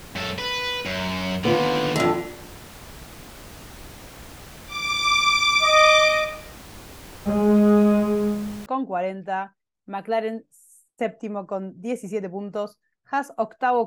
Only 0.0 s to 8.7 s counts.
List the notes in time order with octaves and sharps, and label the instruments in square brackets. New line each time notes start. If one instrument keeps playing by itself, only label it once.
[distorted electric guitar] F#2 A4
B4
F#2
[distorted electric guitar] D#2 D3 [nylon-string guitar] B3 F4
[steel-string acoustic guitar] F2 D3
[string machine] D6
[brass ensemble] D#5
[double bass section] G#3